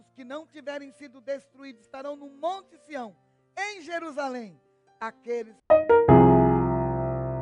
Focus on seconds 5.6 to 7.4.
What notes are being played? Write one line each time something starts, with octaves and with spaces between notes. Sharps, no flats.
D#5
A#4
C2 C3 F3 G#4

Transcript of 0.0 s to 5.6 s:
os que não tiverem sido destruídos estarão no Monte Sião, em Jerusalém. Aqueles